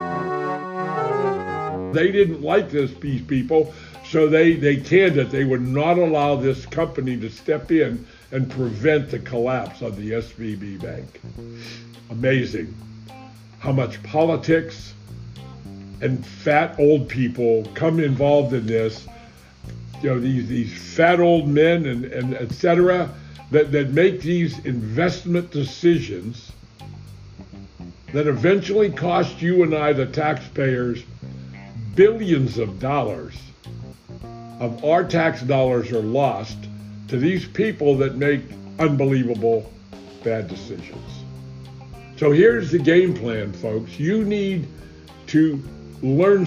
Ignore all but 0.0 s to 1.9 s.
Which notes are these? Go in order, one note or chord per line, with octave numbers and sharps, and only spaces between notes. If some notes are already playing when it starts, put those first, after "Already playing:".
Already playing: F2 F#4
D3
D3
F#3
F#3
D#3
C3 A4
F#3 G#4
G4
F#2
G#4
D#3
F#2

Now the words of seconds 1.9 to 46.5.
they didn't like this, these people, so they, they canned it. They would not allow this company to step in and prevent the collapse of the SVB Bank. Amazing how much politics and fat old people come involved in this. You know, these, these fat old men and, and et cetera that, that make these investment decisions that eventually cost you and I, the taxpayers, billions of dollars of our tax dollars are lost to these people that make unbelievable bad decisions. So here's the game plan, folks. You need to learn